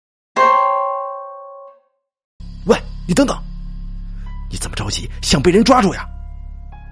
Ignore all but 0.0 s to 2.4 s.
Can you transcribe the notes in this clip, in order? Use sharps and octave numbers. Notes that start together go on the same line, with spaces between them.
C5 C#5 G5 A#5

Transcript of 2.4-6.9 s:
喂，你等等！你怎么着急？想被人抓住呀？